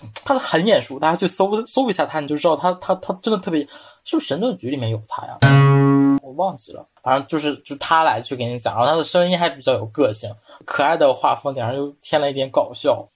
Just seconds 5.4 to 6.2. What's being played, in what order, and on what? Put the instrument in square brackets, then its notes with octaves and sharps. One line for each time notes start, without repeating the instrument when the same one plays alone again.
[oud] C#3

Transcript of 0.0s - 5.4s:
他很眼熟，大家去搜搜一下他，你就知道他他他真的特别。是不是神盾局里面有他呀？